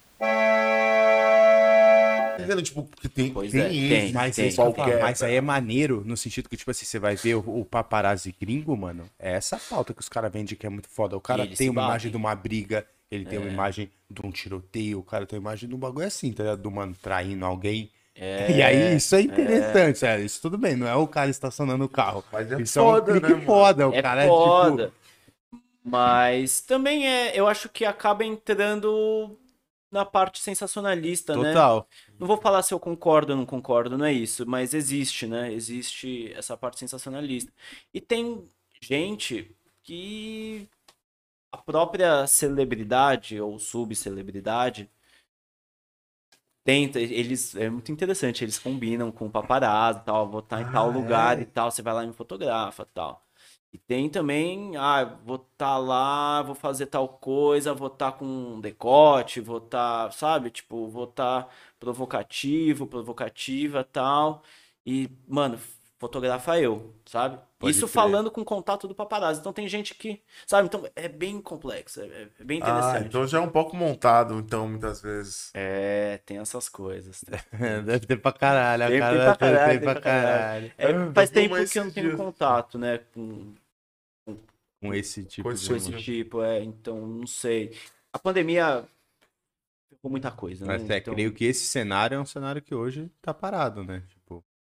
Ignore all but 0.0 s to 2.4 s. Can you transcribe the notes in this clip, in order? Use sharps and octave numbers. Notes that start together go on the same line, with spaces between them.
A3 C#5 E5 G5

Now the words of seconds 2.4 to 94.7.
entendendo? Tipo, que tem, Pois tem é, tem. Mas, Tem. é qualquer. mas aí é maneiro, no sentido que, tipo assim, você vai ver o, o paparazzi gringo, mano. É essa pauta que os caras vendem que é muito foda. O cara tem uma batem. imagem de uma briga, ele tem uma É. imagem de um tiroteio, o cara tem uma imagem de um bagulho assim, tá ligado? Do mano traindo alguém. É, e aí, isso é interessante, é. Isso tudo bem, não é o cara estacionando o carro. Mas é isso foda, é um né, mano? foda. O é cara foda. é tipo. Mas também é, eu acho que acaba entrando na parte sensacionalista, né? Total. Não vou falar se eu concordo ou não concordo, não é isso, mas existe, né? Existe essa parte sensacionalista. E tem gente que a própria celebridade ou subcelebridade tenta, eles é muito interessante, eles combinam com o paparazzi, e tal, vou estar em tal Ah, lugar é? e tal, você vai lá e me fotografa, tal. E tem também, ah, vou estar lá, vou fazer tal coisa, vou estar com um decote, vou estar, sabe, tipo, vou estar provocativo, provocativa, tal. E, mano, fotografa eu, sabe? Pode Isso crer. falando com contato do paparazzi. Então tem gente que, sabe? Então é bem complexo, é, é bem Ah, interessante. então já é um pouco montado, então, muitas vezes. É, tem essas coisas. Deve ter pra caralho, a Tem cara pra deve ter caralho, tem tem pra pra caralho. caralho. É, Eu faz tempo que eu não tenho dias. contato, né, com, Com esse tipo Com de. esse com esse tipo, é, então não sei. A pandemia ferrou muita coisa, né? Mas é, então, creio que esse cenário é um cenário que hoje tá parado, né? Tipo,